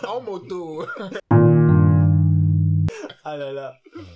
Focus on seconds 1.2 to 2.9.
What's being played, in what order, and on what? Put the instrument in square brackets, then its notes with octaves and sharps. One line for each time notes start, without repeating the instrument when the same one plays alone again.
[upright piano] A#2 [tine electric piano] D#3
[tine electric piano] G2